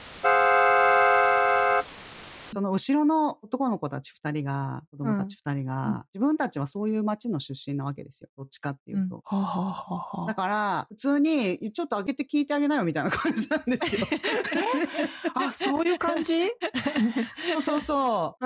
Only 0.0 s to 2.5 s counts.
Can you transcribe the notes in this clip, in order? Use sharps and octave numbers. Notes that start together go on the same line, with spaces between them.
G#4 C5 F5 F#5 E6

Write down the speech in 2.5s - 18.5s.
その後ろの男の子たち二人が、子供たち二人が、うん自分たちはそういう町の出身なわけですよ。どっちかっていうと。だから、普通に、ちょっと開けて聞いてあげなよみたいな感じなんですよ。あ、 あ、そういう感じ？そうそうそう。